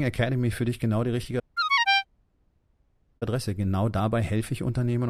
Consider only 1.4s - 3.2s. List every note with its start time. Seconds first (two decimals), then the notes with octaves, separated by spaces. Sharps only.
1.57 F6
1.62 D#6
1.70 C#6
1.78 A#5
1.86 G5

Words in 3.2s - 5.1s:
Adresse. Genau dabei helfe ich Unternehmern